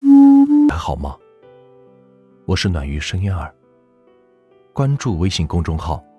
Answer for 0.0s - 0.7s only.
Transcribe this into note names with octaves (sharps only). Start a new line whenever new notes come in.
C#4
D4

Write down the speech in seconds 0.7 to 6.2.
还好吗？我是暖于声音儿。关注微信公众号